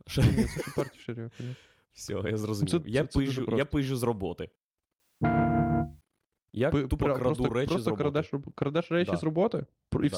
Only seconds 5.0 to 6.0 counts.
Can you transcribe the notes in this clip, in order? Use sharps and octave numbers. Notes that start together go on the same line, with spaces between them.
A1 D#2 D3 A#3 E4 F5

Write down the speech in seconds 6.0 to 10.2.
Я Пи- тупо краду просто, речі просто з роботи. крадеш, крадеш речі Да. з роботи? І Да.